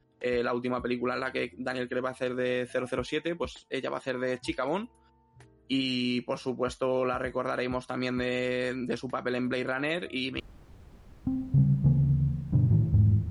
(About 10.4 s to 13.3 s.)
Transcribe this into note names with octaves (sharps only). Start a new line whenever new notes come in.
C4
C#3 G3
D2 C#3 E3 A#3
G2 B2 D3
A2 D#3 E3
E2 G#2 E3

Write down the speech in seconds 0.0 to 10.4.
eh, la última película en la que Daniel Craig va a hacer de 007, pues ella va a hacer de chica Bond. Y por supuesto la recordaremos también de, de su papel en Blade Runner y me